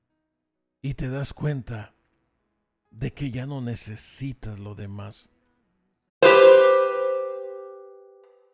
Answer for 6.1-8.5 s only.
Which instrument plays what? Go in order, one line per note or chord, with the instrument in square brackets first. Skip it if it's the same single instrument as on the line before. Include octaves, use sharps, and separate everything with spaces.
[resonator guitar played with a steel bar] G4 B4 C5